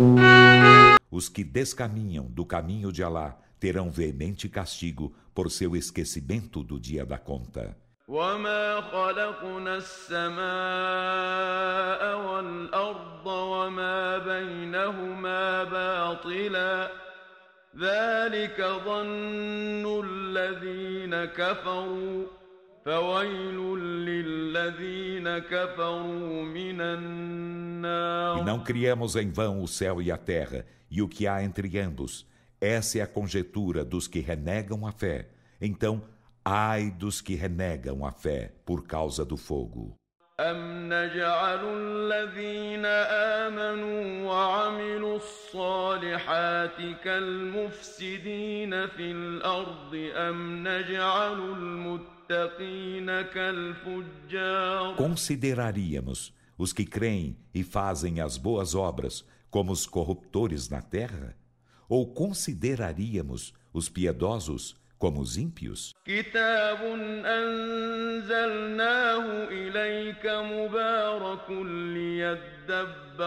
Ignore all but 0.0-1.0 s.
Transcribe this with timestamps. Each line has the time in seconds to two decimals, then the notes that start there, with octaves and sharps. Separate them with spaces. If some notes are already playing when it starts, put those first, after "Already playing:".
Already playing: B2
0.20 F#4
0.64 G#4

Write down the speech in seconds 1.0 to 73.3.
os que descaminham do caminho de Alá terão veemente castigo por seu esquecimento do dia da conta. وما خلقنا السماء والأرض وما بينهما باطلا ذلك ظن الذين كفروا E não criamos em vão o céu e a terra e o que há entre ambos. Essa é a conjetura dos que renegam a fé. Então, ai dos que renegam a fé por causa do fogo. أم نجعل الذين آمنوا وعملوا الصالحات كالمفسدين في الأرض أم نجعل المتقين كالفجار Consideraríamos os que creem e fazem as boas obras como os corruptores na terra? Ou consideraríamos os piedosos como os ímpios.